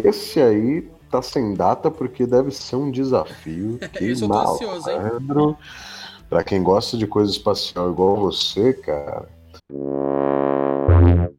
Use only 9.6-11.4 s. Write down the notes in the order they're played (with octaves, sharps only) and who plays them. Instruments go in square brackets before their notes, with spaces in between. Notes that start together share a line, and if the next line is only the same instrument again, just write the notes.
[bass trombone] C#2
[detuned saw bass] F2